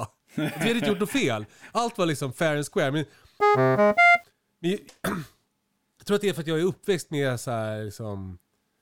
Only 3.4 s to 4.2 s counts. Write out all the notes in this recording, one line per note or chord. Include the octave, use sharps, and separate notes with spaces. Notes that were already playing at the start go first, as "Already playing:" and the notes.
G#4
C3
G#3
F5